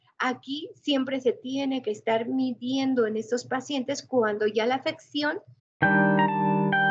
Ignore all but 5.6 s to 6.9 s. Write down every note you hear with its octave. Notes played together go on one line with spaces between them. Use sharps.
D#3 G3 D4 G5
A#5
A5
G5